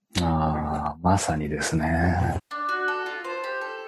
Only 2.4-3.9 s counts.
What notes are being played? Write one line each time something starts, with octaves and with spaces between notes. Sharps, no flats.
D4
F#4
A4
F4
C5
G4
A4